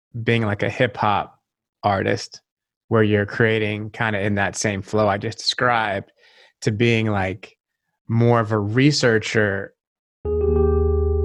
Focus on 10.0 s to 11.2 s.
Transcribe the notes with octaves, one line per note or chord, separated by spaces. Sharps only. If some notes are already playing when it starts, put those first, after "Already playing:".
D#2 G#4
G4
D#2
G4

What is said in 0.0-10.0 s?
being like a hip hop artist where you're creating kind of in that same flow I just described to being like more of a researcher